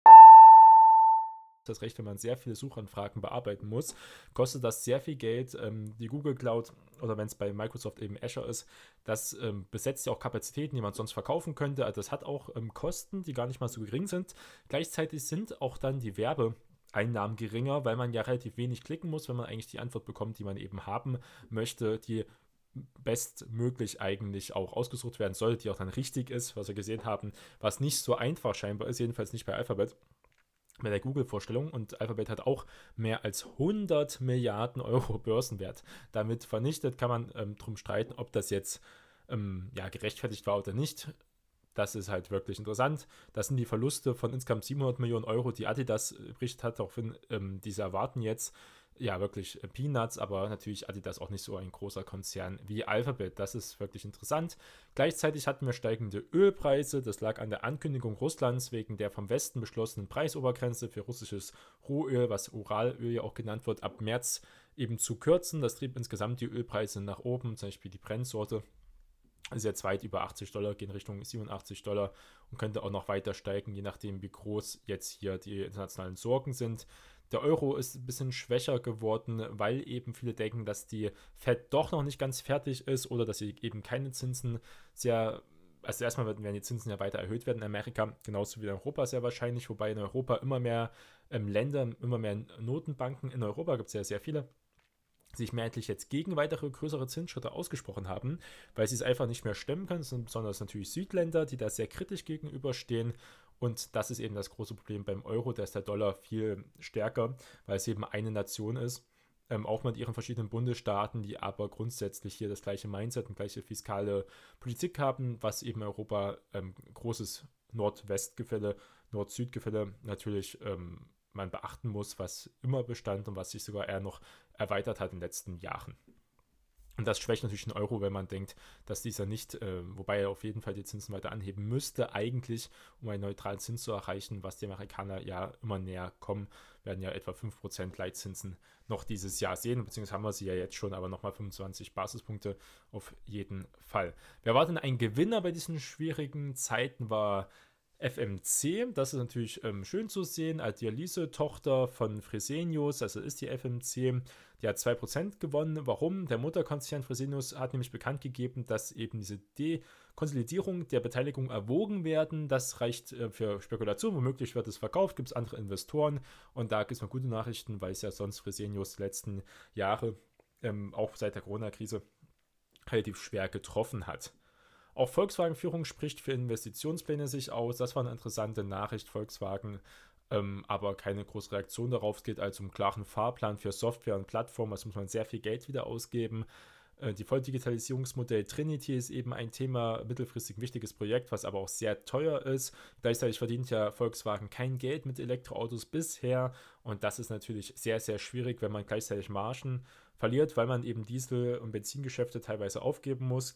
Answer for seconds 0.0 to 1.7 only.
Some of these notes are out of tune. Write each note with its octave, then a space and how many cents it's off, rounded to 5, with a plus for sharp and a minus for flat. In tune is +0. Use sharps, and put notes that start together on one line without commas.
A5 +20